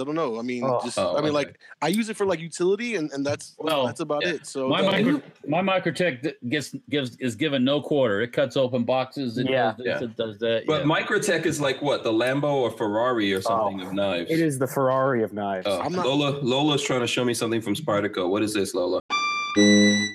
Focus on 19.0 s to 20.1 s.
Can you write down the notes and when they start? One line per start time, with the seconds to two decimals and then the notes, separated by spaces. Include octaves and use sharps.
19.10 D6
19.56 G#2 B6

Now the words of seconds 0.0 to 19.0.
I don't know. I mean, Oh. just Oh, I mean, okay. like I use it for like utility, and, and that's Well, that's about yeah. it. So My that- micro, my microtech gets gives is given no quarter. It cuts open boxes. It Yeah. does this, Yeah. it does that. But yeah. microtech is like what? The Lambo or Ferrari or oh, something of knives. It is the Ferrari of knives. Oh, I'm not- Lola, Lola's trying to show me something from Spartaco. What is this, Lola?